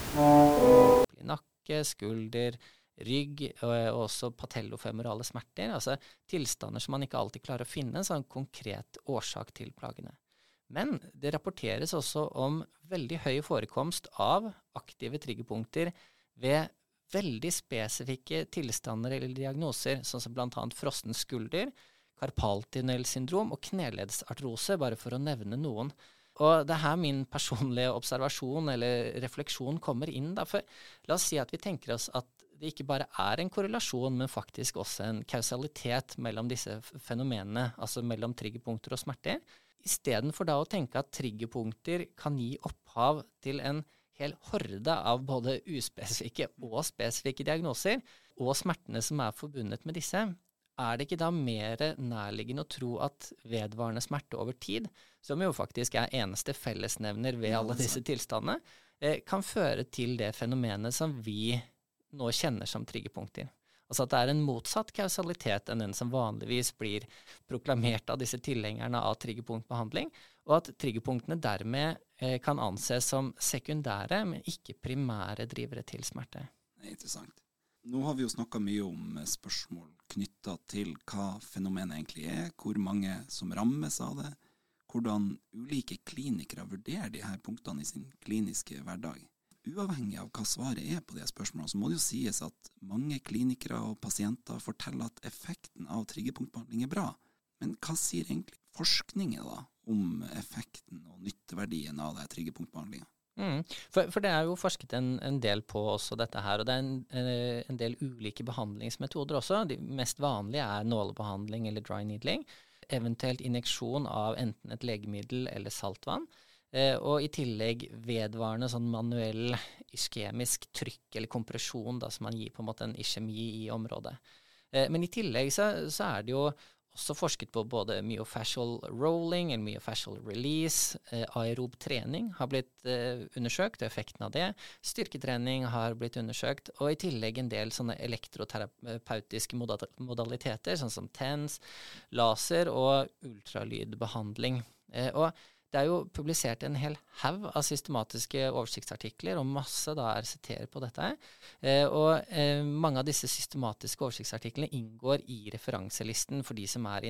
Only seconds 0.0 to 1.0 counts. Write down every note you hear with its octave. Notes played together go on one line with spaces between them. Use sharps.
D3 D4
C3 D#3 G#3 B3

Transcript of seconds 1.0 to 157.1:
i nakke, skulder, rygg og også patellofemorale smerter, altså tilstander som man ikke alltid klarer å finne en sånn konkret årsak til plagene. Men det rapporteres også om veldig høy forekomst av aktive triggerpunkter ved veldig spesifikke tilstander eller diagnoser, sånn som bl.a. frossen skulder, karpaltunnelsyndrom og kneleddsartrose, bare for å nevne noen. Og det er her min personlige observasjon eller refleksjon kommer inn. Da. For la oss si at vi tenker oss at det ikke bare er en korrelasjon, men faktisk også en kausalitet mellom disse fenomenene, altså mellom triggerpunkter og smerter. Istedenfor da å tenke at triggerpunkter kan gi opphav til en hel horde av både uspesifikke og spesifikke diagnoser, og smertene som er forbundet med disse, er det ikke da mer nærliggende å tro at vedvarende smerte over tid, som jo faktisk er eneste fellesnevner ved alle disse tilstandene, eh, kan føre til det fenomenet som vi nå kjenner som triggerpunkter? Altså at det er en motsatt kausalitet enn den som vanligvis blir proklamert av disse tilhengerne av triggerpunktbehandling, og at triggerpunktene dermed eh, kan anses som sekundære, men ikke primære drivere til smerte. Det er interessant. Nå har vi jo snakka mye om eh, spørsmål knytta til hva fenomenet egentlig er, hvor mange som rammes av det, hvordan ulike klinikere vurderer de her punktene i sin kliniske hverdag uavhengig av hva svaret er på de spørsmålene, så må det jo sies at mange klinikere og pasienter forteller at effekten av triggerpunktbehandling er bra. Men hva sier egentlig forskningen da om effekten og nytteverdien av triggerpunktbehandlinga? Mm. For, for, det er jo forsket en, en, del på også dette her, og det er en, eh, en, del ulike behandlingsmetoder også. De mest vanlige er nålebehandling eller dry needling, eventuelt injeksjon av enten et legemiddel eller saltvann. Eh, og i tillegg vedvarende sånn manuell iskemisk trykk eller kompresjon da, som man gir på en måte en iskjemi i området. Eh, men i tillegg så, så, er det jo også forsket på både myofascial rolling eller myofascial release. Eh, aerob trening har blitt undersøkt, og effekten av det. Styrketrening har blitt undersøkt, og i tillegg en del sånne elektroterapeutiske modaliteter, sånn som TENS, laser og ultralydbehandling. og det er jo publisert en hel haug av systematiske oversiktsartikler, og masse da RCT-er på dette. Eh, og eh, mange av disse systematiske oversiktsartiklene inngår i referanselisten for de som er